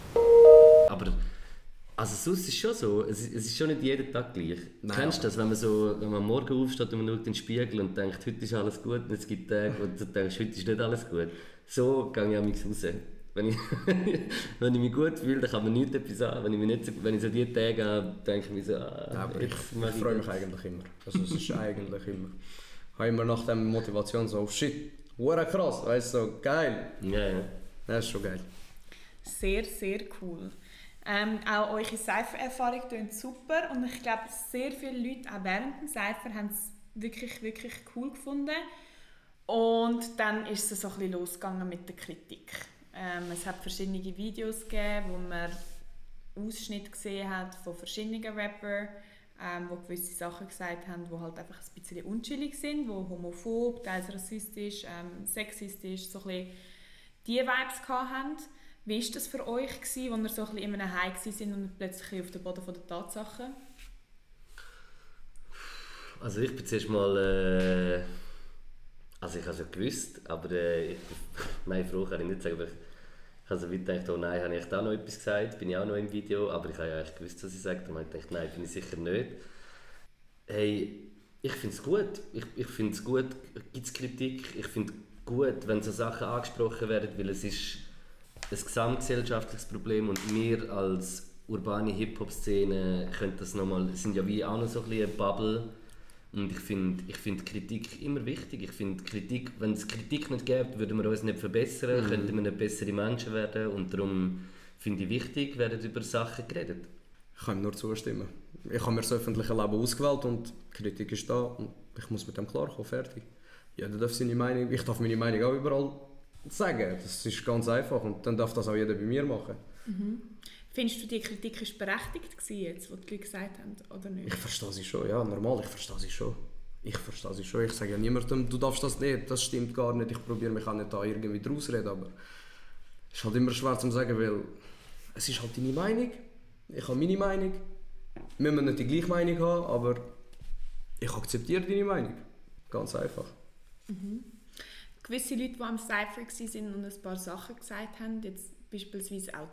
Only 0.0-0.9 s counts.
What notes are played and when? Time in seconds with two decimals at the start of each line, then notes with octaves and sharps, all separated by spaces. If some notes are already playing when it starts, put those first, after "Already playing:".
0.16 A#4
0.45 D#5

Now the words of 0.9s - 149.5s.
Aber Also sonst ist es schon so, es ist, es ist schon nicht jeden Tag gleich. Nein, Kennst du das, wenn man, so, wenn man am Morgen aufsteht und man schaut in den Spiegel und denkt, heute ist alles gut und es gibt Tage, wo du denkst, heute ist nicht alles gut. So gehe ich am raus. Wenn ich, wenn ich mich gut fühle, dann kann man nichts etwas an. Wenn ich, mich nicht so, wenn ich so die Tage habe, denke ich mir so, ah, Ja, aber ich, ich freue mich das. eigentlich immer. Also es ist eigentlich immer. Ich habe immer nach der Motivation so, oh shit, hure krass, weißt du, so, geil. Ja, ja. Das ist schon geil. Sehr, sehr cool. Ähm, auch eure Cypher-Erfahrung klingt super und ich glaube, sehr viele Leute, auch während dem Cypher, haben es wirklich, wirklich cool gefunden. Und dann ist es so ein bisschen losgegangen mit der Kritik. Ähm, es hat verschiedene Videos gegeben, wo man Ausschnitte gesehen hat von verschiedenen Rappern, ähm, wo gewisse Sachen gesagt haben, die halt einfach ein bisschen unchillig sind, wo homophob, teils rassistisch, ähm, sexistisch, so ein bisschen die Vibes hatten. Wie war das für euch, als ihr so ein bisschen in einem High sind und plötzlich auf dem Boden der Tatsachen? Also ich bin zuerst mal... Äh, also ich habe es ja gewusst, aber äh, ich, nein, froh kann ich nicht sagen, aber ich, habe so weit gedacht, oh nein, habe ich da noch etwas gesagt, bin ich auch noch im Video, aber ich habe ja eigentlich gewusst, was ich sage, darum habe ich gedacht, nein, bin ich sicher nicht. Hey, ich finde es gut, ich, ich finde es gut, gibt es Kritik, ich finde gut, wenn so Sachen angesprochen werden, weil es ist ein gesamtgesellschaftliches Problem und wir als urbane Hip-Hop-Szene können das nochmal, sind ja wie auch noch so ein bisschen eine Bubble und ich finde ich find Kritik immer wichtig. Ich finde Kritik, wenn es Kritik nicht gäbe, würden wir uns nicht verbessern, könnten wir nicht bessere Menschen werden und darum finde ich wichtig, werden über Sachen geredet. Ich kann ihm nur zustimmen. Ich habe mir das öffentliche Leben ausgewählt und Kritik ist da und ich muss mit dem klarkommen, fertig. Jeder darf seine Meinung, ich darf meine Meinung auch überall sagen. Das ist ganz einfach und dann darf das auch jeder bei mir machen. Findest du, die Kritik war berechtigt gewesen jetzt, was die Leute gesagt haben, oder nicht? Ich verstehe sie schon, ja, normal, ich verstehe sie schon. Ich verstehe sie schon. Ich sage ja niemandem, du darfst das nicht, das stimmt gar nicht. Ich probiere mich auch nicht da irgendwie draus reden, aber es ist halt immer schwer zu sagen, weil es ist halt deine Meinung. Ich habe meine Meinung. Wir müssen nicht die gleiche Meinung haben, aber ich akzeptiere deine Meinung. Ganz einfach. Gewisse Leute, die am Cypher waren und ein paar Sachen gesagt haben, jetzt beispielsweise auch